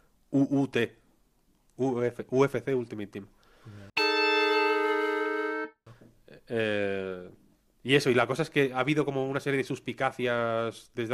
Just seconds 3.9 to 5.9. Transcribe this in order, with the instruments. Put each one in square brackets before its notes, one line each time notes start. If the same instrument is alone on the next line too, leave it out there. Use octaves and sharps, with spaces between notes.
[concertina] D#4 A4 [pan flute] G#4 [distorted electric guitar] A5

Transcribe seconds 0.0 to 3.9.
UUT. UF, UFC Ultimate Team.